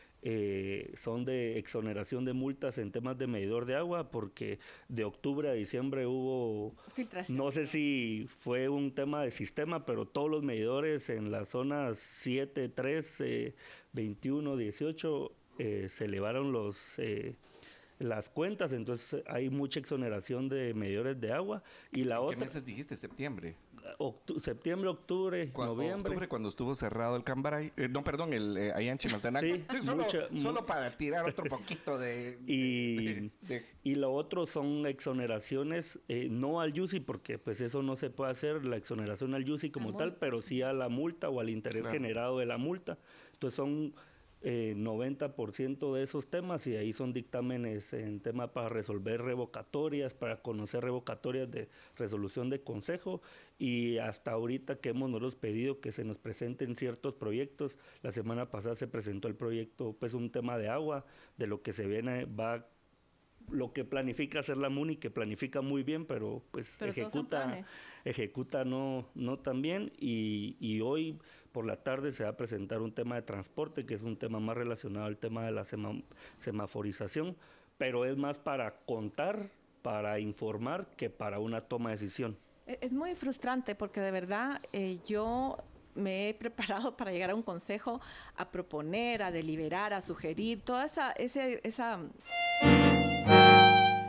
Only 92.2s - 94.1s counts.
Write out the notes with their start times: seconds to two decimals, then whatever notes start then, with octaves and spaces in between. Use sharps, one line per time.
92.30 F5
92.62 E2 C#3 F#3 A#3 D4
93.25 G#2 D#3 F#3 G5